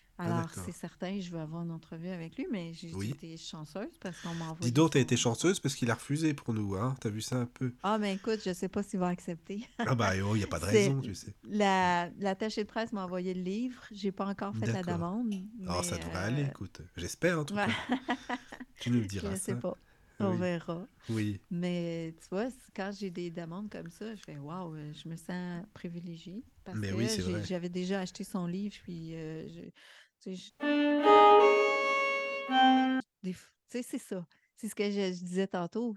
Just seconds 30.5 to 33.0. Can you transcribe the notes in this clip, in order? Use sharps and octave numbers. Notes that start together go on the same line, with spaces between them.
D4
D#4 G#4
C#5
C4 G5